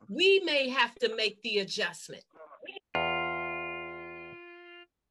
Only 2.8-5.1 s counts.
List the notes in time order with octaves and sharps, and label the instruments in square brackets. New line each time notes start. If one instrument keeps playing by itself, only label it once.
[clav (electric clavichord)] E2 [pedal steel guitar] F4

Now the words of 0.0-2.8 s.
we may have to make the adjustment